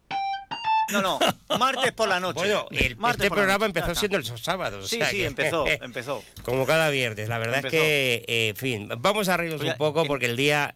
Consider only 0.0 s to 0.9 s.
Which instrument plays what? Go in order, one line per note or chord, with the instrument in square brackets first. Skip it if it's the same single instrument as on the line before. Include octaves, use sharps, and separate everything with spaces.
[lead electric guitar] G5
A#5
A5